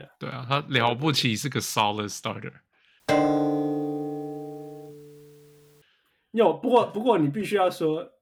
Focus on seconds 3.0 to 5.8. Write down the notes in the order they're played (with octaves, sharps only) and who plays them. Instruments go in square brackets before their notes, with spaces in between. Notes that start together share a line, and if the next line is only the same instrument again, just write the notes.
[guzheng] D3 C5 [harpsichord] D#3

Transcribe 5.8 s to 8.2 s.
有不过不过你必须要说。